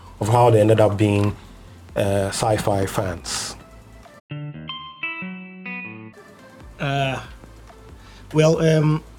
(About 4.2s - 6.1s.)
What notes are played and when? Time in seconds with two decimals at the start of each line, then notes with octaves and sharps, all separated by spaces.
4.31 D3
4.54 D#2
4.69 C6
5.03 E4
5.22 F#3
5.66 B3
5.85 A2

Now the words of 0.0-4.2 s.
of how they ended up being uh, sci-fi fans.